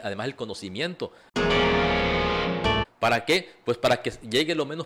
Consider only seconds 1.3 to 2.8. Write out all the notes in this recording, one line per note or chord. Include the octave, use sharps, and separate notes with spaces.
D1 A#2 E3 F#3 G#3 B3 G#4
F3 C#4 D5
C2 G#2 A3 D5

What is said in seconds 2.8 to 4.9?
¿Para qué? Pues para que llegue lo menos